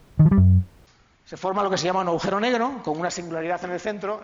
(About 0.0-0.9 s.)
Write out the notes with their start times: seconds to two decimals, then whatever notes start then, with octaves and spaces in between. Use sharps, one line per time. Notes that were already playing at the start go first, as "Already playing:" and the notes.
0.19 D#3
0.25 F3
0.31 G3
0.37 F#2